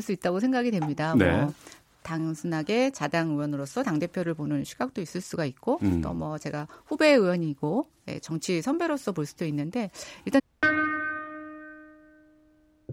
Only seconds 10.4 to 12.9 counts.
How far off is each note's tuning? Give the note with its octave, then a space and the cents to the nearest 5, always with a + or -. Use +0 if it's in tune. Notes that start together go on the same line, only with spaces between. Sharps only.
D#4 -25